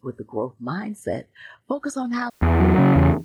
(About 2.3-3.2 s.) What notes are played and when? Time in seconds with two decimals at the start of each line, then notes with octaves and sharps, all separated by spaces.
2.42 E2
2.60 F#3
2.78 C#3
2.96 E2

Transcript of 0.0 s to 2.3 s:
with a growth mindset focus on how